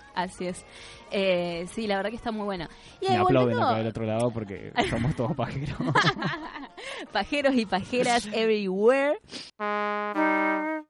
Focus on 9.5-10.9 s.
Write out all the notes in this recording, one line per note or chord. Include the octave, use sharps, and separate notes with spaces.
G#3
G3 D#4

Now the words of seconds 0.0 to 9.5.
Así es. Eh, sí, la verdad que está muy bueno. Y Me aplauden acá del otro lado porque somos todos pajeros. pajeros y pajeras everywhere.